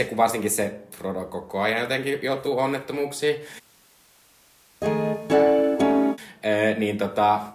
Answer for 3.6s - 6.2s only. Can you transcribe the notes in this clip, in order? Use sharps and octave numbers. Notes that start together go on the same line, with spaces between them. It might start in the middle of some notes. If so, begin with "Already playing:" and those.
D#3 A3 G#4 D#5
C#4 E4 A4 D5 E5 F#5
G3 A3 B3 C#4 D#4